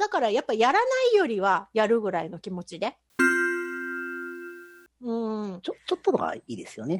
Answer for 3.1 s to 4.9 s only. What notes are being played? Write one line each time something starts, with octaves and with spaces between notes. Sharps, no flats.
C4 F4 F6 G6 E7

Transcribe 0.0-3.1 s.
だからやっぱやらないよりはやるぐらいの気持ちで。